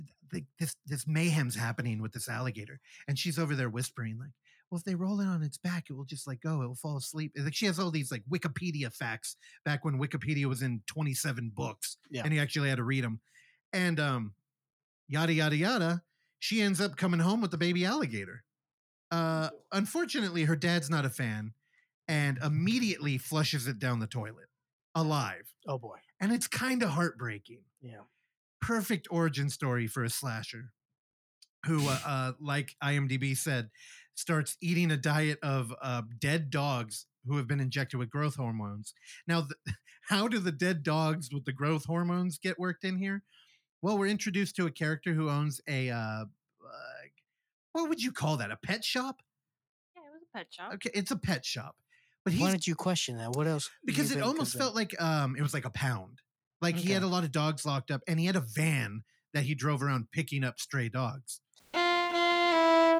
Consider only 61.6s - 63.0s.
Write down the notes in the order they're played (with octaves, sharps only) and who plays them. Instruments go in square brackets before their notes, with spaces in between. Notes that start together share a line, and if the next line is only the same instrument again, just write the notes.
[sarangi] F4
F4
E4